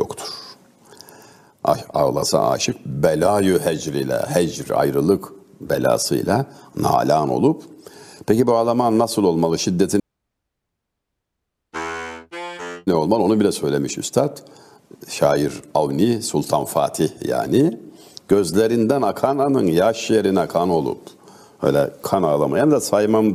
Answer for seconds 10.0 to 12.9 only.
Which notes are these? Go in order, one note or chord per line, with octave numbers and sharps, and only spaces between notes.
E2
F3
F2